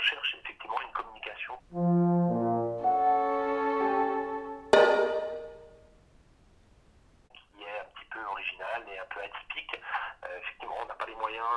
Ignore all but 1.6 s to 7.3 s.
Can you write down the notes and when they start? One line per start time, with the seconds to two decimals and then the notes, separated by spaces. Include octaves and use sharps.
1.73 F3
2.28 A#2
2.84 C#4 A4 F#5
3.80 G4 G#5
4.73 A#4 D5 D#5